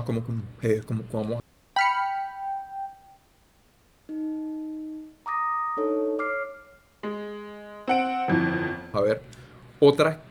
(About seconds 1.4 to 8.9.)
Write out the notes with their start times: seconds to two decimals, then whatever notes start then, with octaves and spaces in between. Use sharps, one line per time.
1.76 G5 B5 F6 C#7
4.09 D#4
5.26 A#5 D6 D#6 A#6
5.77 D4 D#4 A4 C#5
6.19 C#5 D6 F6 C7
7.03 G#3
7.88 C4 F#5 D7
8.28 G1 F2 E3